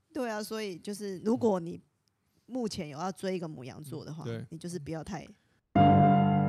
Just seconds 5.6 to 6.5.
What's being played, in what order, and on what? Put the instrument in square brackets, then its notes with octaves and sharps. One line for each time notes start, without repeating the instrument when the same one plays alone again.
[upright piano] G2 D3 F5